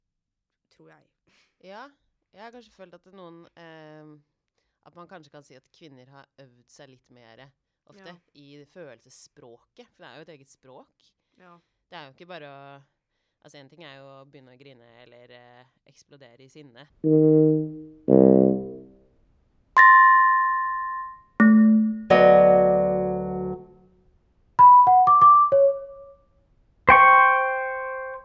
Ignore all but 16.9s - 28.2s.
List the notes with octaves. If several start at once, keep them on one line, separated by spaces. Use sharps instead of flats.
D#3
C2
C6 A6 A#6
A3
D2 F#3 B3 D5 D#5
B5
F#5
D6
D6
C#5
C5 G5 C#6